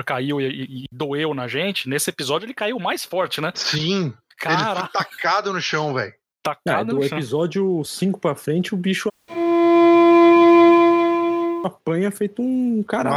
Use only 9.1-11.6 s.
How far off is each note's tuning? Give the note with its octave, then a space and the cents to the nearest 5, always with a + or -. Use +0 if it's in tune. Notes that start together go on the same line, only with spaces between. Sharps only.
F4 -45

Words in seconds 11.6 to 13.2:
apanha feito um caralho.